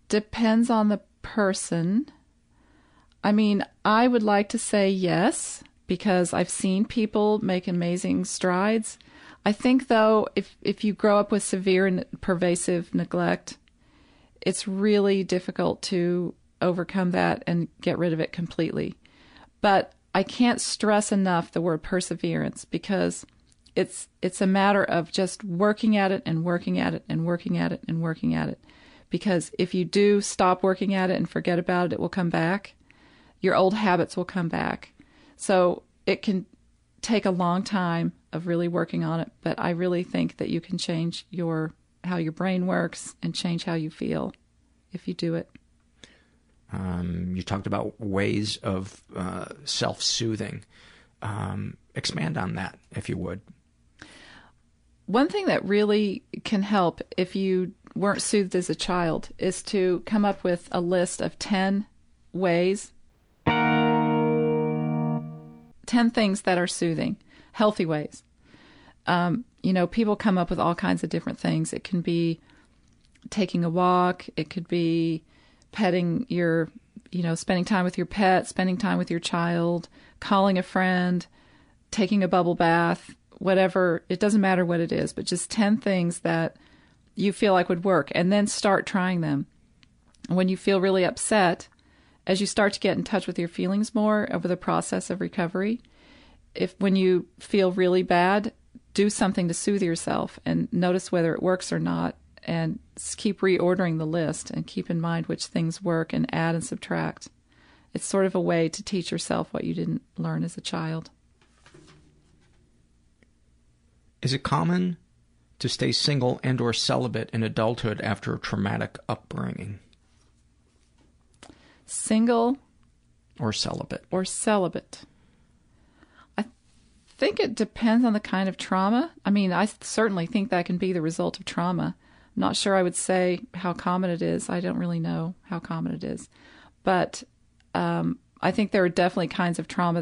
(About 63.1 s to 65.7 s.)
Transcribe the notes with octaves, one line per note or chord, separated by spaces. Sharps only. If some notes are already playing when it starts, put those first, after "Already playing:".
D#3 A#3 A#4 F#5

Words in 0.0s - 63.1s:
depends on the person. I mean, I would like to say yes because I've seen people make amazing strides I think though, if if you grow up with severe and pervasive neglect, it's really difficult to overcome that and get rid of it completely. But I can't stress enough the word perseverance because it's it's a matter of just working at it and working at it and working at it and working at it. Because if you do stop working at it and forget about it, it will come back. Your old habits will come back. So it can take a long time of really working on it, but I really think that you can change your how your brain works and change how you feel if you do it. Um, you talked about ways of uh, self-soothing. Um, expand on that, if you would. One thing that really can help if you weren't soothed as a child is to come up with a list of 10 ways,